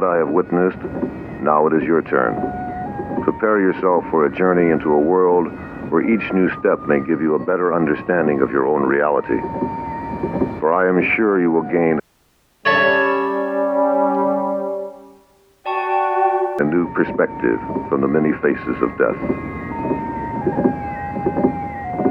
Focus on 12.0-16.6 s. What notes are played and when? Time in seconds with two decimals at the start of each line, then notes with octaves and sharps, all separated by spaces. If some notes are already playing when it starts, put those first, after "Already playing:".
12.65 G3 C#4 C#5 E5 A5
15.66 F#4 D5 G5 A5 C#6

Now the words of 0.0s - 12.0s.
I have witnessed. Now it is your turn. Prepare yourself for a journey into a world where each new step may give you a better understanding of your own reality. For I am sure you will gain